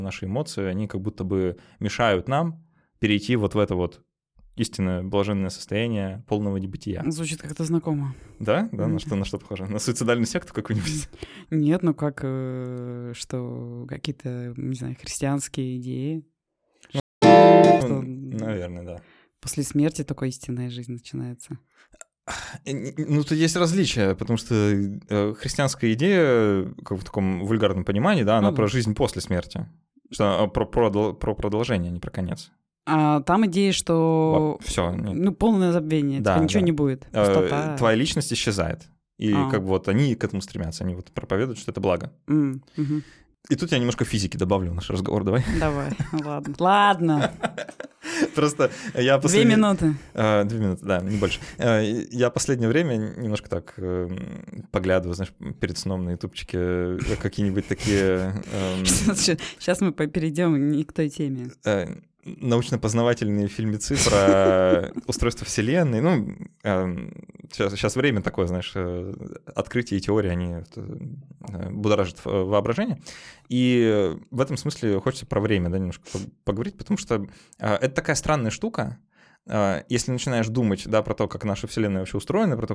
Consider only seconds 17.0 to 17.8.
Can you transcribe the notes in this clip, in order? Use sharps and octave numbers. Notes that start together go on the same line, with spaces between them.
E3 G3 F4 A4
F4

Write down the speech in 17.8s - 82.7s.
что наверное, да. после смерти только истинная жизнь начинается. Э, Ну, тут есть различия, потому что э, христианская идея, как в таком вульгарном понимании, да, она Ну про жизнь после смерти. Что она про, про, про продолжение, а не про конец. А там идея, что... Все. Ну, полное забвение, Да, типа ничего да. не будет. Пустота. Твоя личность исчезает. И А. как бы вот они к этому стремятся, они вот проповедуют, что это благо. Мгм. И тут я немножко физики добавлю в наш разговор, давай. Давай, ладно. Ладно. Просто я Две минуты. А, две минуты, да, не больше. А, я последнее время немножко так э, поглядываю, знаешь, перед сном на ютубчике э, какие-нибудь такие... Сейчас мы перейдем не к той теме научно-познавательные фильмецы про устройство Вселенной. Ну, сейчас, сейчас время такое, знаешь, э, открытие и теории, они э, будоражат воображение. И в этом смысле хочется про время да, немножко поговорить, потому что это такая странная штука, если начинаешь думать, да, про то, как наша Вселенная вообще устроена, про то,